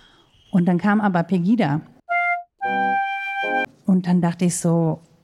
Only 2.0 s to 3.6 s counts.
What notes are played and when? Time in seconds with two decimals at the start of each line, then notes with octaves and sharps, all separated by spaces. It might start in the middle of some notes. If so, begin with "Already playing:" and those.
2.10 F5
2.63 B2 G3 C4 G5
3.42 F3 G#3 B3 D4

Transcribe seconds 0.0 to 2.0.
Und dann kam aber Pegida